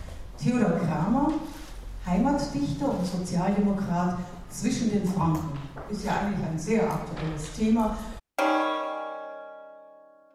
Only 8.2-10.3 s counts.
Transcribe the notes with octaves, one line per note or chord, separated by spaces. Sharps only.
D#3 G3 C#4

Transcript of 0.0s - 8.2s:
Theodor Kramer, Heimatdichter und Sozialdemokrat zwischen den Franken ist ja eigentlich ein sehr aktuelles Thema,